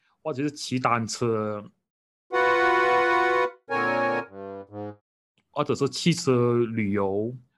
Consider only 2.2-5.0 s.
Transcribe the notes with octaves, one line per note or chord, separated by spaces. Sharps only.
F4 F#4 B4 F#5
A#2 D3 C4 A#4 C#5 G#5
G2
G#2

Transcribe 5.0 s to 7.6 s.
或者是汽车旅游